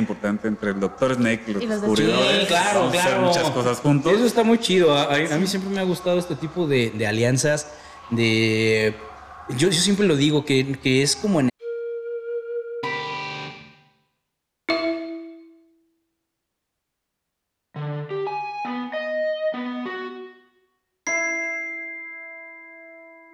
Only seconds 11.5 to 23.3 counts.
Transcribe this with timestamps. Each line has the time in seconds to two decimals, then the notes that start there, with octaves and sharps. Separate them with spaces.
11.60 A#4
12.83 D2 G4 B5
14.69 E4 E5
17.76 D3
18.11 G4
18.27 G#5
18.65 B3
18.93 D#5
19.54 B3
19.86 F#4
21.07 E4 C7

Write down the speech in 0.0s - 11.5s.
importante entre el Dr. Snake y los Y los descubridores. Sí, claro, Vamos a hacer claro. muchas cosas juntos. Eso está muy chido. A, a- a mí siempre me ha gustado este tipo de, de alianzas. De. Yo, yo siempre lo digo, que, que es como en